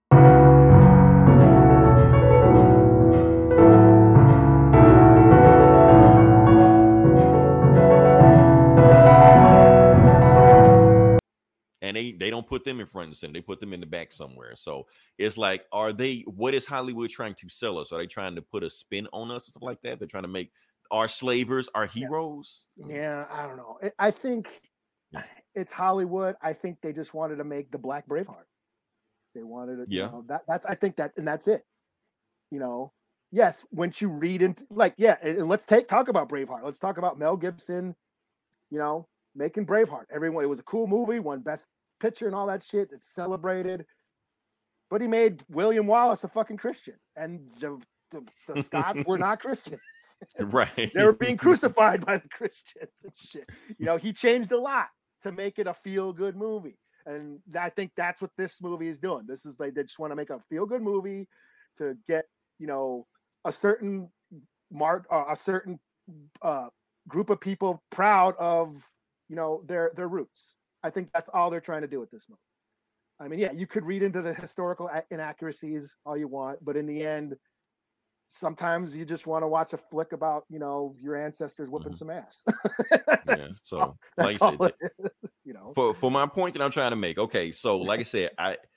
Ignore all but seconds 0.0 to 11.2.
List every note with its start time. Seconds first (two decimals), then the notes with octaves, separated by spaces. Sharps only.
0.11 C#2 C#3 E3 F#4 B4
0.69 F#1 F#2 C#3
1.27 C#2 B2 F#3 A4 C#5
1.41 E4
1.51 A4
1.56 F#4
1.70 A4 C#5
1.84 E1 E2 E3 A4 C#5
2.13 C#5
2.22 B4
2.30 A4 C#5
2.42 B1 A2 F#3 F#4 B4
3.00 E2 E3
3.51 B4
3.58 A1 A2 F#3 E4 A4
4.15 C#2 C#3 E3
4.73 B1 A2 F#3 E4 A4
4.87 F#4
5.02 F#4
5.16 E4 A4
5.31 E2 C#3 E3 F#4 B4
5.45 E4 A4
5.59 A4 C#5
5.74 B4 E5
5.88 B1 A2 E3 C#5 F#5
6.17 C#5 F#5
6.37 A5
6.46 A1 A2 E3 C#5 F#5
7.04 E2 C#3 F#3 F#4 B4
7.33 A4 C#5
7.62 E2 C#3 F#3 A4 C#5
7.76 B4 E5
7.90 A4 C#5
8.05 C#5 F#5
8.19 E1 E2 C#3 E3 E5 A5
8.77 E1 E2 C#3 B4 E5
8.92 B4 E5
9.06 F#5 B5
9.20 E5 A5
9.35 E2 B2 F#3 E5
9.44 C#5
9.52 B4 E5
9.93 F#1 E2 B2 B4 E5
10.07 E5 A5
10.21 F#5 B5
10.36 F#4 B4
10.51 A1 A2 F#3